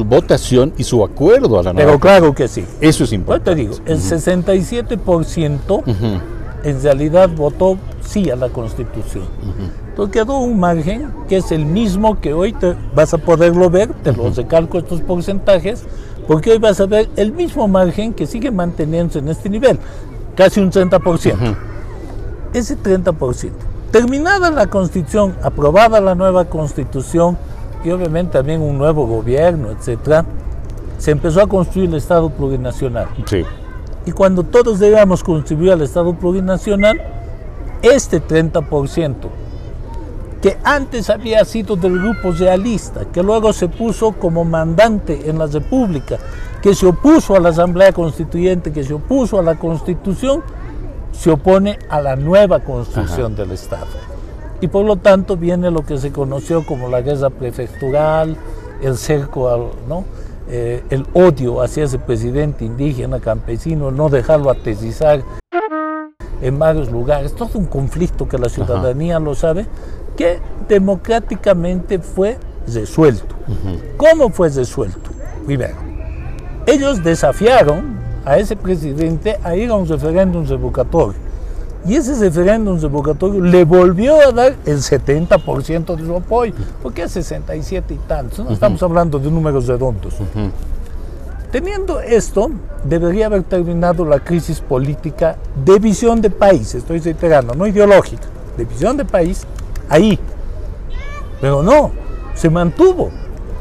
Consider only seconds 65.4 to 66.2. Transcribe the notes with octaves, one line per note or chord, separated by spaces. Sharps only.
F4
A4
D#4